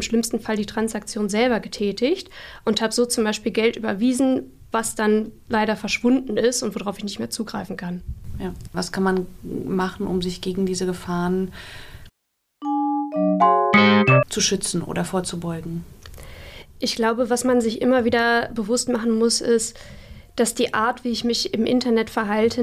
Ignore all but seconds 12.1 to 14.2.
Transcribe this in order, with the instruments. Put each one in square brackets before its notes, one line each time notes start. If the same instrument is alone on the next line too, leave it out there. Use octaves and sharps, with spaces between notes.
[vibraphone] D4 G#5
F#3 D4 D#5
[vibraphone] F#4 G#4 C#5 [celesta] F5 G#5 C6
[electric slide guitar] G#3 C5 [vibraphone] G4 [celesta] D#6 B6 C#7
[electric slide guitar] C3 [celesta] D5 D6 E7 [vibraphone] D#5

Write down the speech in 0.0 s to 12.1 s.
im schlimmsten Fall die Transaktion selber getätigt und habe so zum Beispiel Geld überwiesen, was dann leider verschwunden ist und worauf ich nicht mehr zugreifen kann. Ja. Was kann man machen, um sich gegen diese Gefahren zu